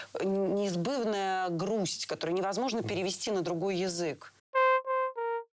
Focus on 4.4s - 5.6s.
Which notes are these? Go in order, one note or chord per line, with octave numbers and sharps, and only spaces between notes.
C5
C5
A#4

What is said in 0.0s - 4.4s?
неизбывная грусть, которую невозможно перевести на другой язык.